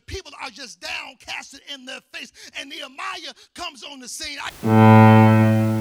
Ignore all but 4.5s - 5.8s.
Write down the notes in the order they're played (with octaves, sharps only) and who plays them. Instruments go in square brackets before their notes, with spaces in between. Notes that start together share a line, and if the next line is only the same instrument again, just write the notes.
[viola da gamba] A2